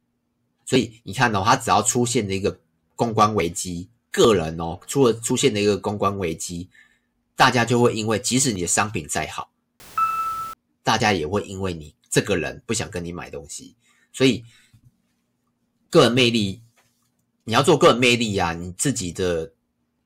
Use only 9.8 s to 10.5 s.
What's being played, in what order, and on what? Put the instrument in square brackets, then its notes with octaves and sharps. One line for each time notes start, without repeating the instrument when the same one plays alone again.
[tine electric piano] E6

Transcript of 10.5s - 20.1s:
大家也会因为你这个人不想跟你买东西。所以个人魅力，你要做个人魅力啊，你自己的